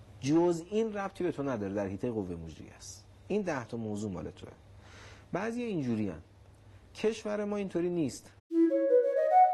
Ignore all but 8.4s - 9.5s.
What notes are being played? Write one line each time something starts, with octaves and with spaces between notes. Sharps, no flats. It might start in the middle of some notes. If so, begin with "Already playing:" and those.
E4
C#5
B4
C#5
D#5
F#5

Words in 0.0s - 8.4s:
جز این ربطی به تو نداره در حیطه قوه مجریه است. این ده تا موضوع مال توه. بعضی اینجوری هم. کشور ما اینطوری نیست.